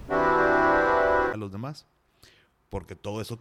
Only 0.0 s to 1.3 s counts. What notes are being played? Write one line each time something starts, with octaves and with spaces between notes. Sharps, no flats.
E3 C4 D4 E4 F#4 G4